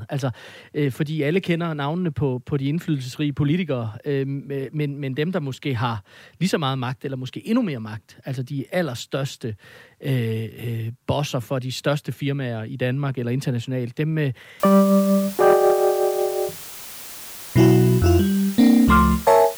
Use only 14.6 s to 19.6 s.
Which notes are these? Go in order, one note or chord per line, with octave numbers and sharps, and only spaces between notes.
G3 D5
F#4 G#4 D5 D#5 G5
B2 F#3 E4 F#4
F2 E4 F4
G3
A#3 C4 D4
C#2 F3 A3 C6 D6 F6
A#4 C#5 E5 G#5 A5